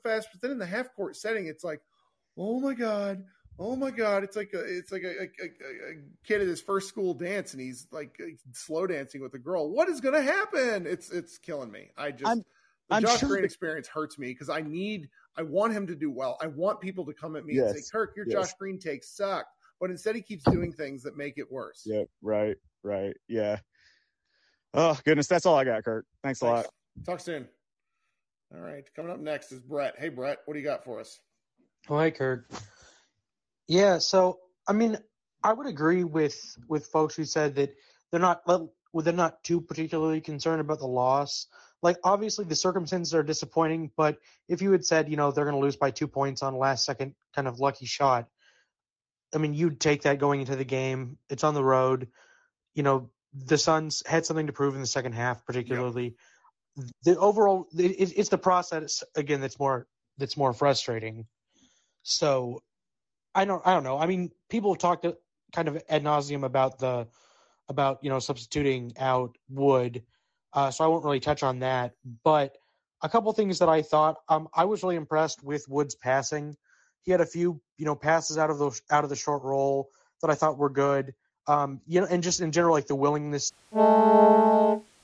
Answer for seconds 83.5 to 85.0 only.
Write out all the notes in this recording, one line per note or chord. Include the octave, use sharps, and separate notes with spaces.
G#3 A3